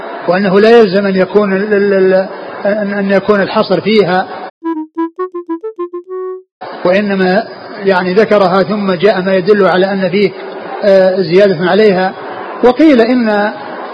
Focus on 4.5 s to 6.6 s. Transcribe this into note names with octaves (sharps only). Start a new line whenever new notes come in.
E4
D#4
E4
F#4
F4
E4
A4
F4
F4
F#4